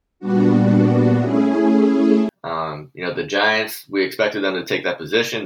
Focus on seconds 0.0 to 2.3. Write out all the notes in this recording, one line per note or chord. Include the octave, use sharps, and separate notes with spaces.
A#2 G3 B3 D4 F#4
A3 C#4 E4 G#4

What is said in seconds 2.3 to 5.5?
Um, you know, the Giants, we expected them to take that position.